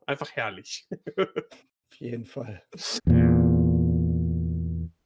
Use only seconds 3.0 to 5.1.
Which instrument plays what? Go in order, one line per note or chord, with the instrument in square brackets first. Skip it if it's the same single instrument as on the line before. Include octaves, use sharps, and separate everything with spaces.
[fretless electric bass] E2 A#2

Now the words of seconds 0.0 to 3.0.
Einfach herrlich. Auf jeden Fall.